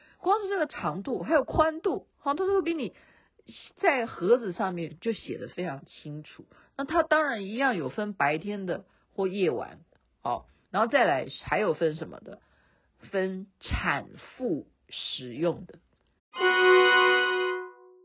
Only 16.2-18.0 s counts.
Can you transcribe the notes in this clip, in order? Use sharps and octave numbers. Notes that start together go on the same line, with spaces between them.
F#4 B4 C6 D#6 F#6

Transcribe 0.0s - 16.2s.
光是这个长度还有宽度，好，他都会给你在盒子上面就写得非常清楚。那它当然一样有分白天的或夜晚，好，然后再来还有分什么的？分产妇使用的。